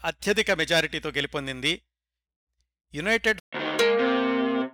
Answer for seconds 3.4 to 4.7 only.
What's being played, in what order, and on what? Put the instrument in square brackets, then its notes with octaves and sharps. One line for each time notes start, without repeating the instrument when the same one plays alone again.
[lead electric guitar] D2 D#3
[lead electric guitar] G#3 [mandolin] A#3
[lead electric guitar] C3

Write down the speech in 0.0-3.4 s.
అత్యధిక మెజారిటీతో గెలుపొందింది. యునైటెడ్